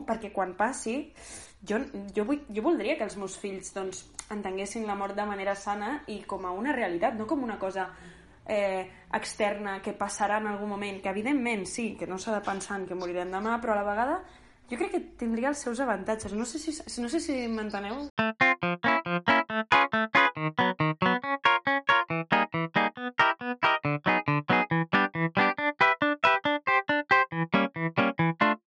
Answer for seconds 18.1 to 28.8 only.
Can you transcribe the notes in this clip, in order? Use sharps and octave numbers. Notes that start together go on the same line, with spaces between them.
A3
C4 F4
F3
A#3 C#4 E4
F3
A#3 C#4 E4
A3
C#4 F4 G#4 B4
A3
C#4 F4 G#4 B4
D#3
F#3 B3
D#3
F#3 B3
C#4
F4 A#4 C#5
C#4
F4 A#4 C#5
E3
G3 A#3 D#4 G#4
E3
G3 A#3 D#4 G#4
B3
E4 G4 A#4 D#5
B3
E4 G4 A#4 D#5
D3
F#3 B3 D#4 G#4
D3
F#3 B3 D#4 G#4
E3
G3 B3 D4 G4
E3
G3 B3 D4 G4
D4
G4 B4 E5
D4
G4 B4 E5
D4
G4 C5
D4
G4 C5
E3
G3 A#3 C#4
E3
G3 A#3 C#4
E3
A3 D4 F4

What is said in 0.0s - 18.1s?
perquè quan passi jo, jo, vull, jo voldria que els meus fills doncs, entenguessin la mort de manera sana i com a una realitat, no com una cosa eh, externa que passarà en algun moment, que evidentment sí, que no s'ha de pensar en que morirem demà, però a la vegada jo crec que tindria els seus avantatges. No sé si, no sé si m'enteneu